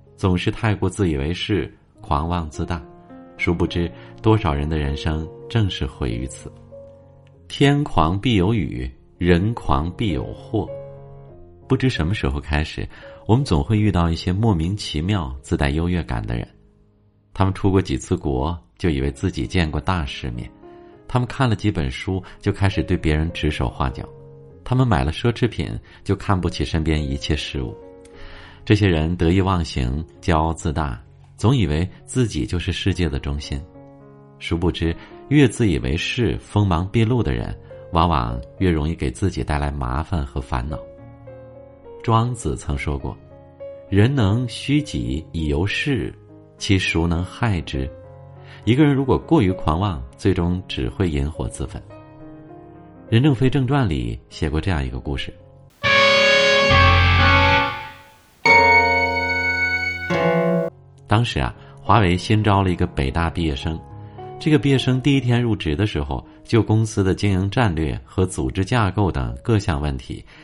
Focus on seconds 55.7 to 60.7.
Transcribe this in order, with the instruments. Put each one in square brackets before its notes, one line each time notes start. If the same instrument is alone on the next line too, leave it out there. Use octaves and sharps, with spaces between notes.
[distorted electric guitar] G#3 D5 [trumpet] C#5 [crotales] G#6 A6
[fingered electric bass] F1 C3 [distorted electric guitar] G4 A4 [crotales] D6 C7 C#7
[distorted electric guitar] B3 A5 [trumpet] C#4 [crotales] F#6
[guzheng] F2 C#5 F5 [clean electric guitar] A#4 [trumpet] F#5 [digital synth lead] C#7
[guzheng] E3 C#5 [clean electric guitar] F3